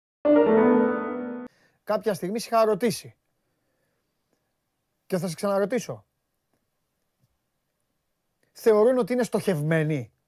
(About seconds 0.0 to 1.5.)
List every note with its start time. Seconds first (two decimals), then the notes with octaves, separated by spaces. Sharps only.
0.25 D4
0.36 A#4
0.46 A3
0.57 B3